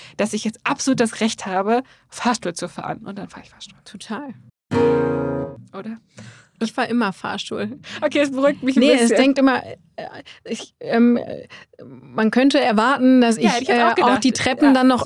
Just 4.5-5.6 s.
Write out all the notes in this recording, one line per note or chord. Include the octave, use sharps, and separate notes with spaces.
E2 C#3 B3 A#4 C5